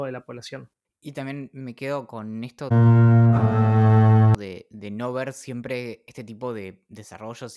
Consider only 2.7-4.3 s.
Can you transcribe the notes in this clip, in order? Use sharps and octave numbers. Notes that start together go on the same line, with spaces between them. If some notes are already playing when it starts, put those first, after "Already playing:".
Already playing: A#2
A2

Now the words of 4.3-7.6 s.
de, de no ver siempre este tipo de desarrollos